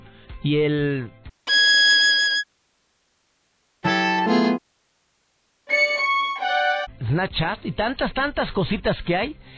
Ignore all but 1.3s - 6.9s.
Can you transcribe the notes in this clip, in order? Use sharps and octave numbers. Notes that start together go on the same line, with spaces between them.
G#6
F#3 E4 G4 A4 A5 G#6
A3 B3 F4 G#4
D5 C#7
C#6
D5 F#5 G5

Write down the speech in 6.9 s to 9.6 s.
Snapchat y tantas, tantas cositas que hay,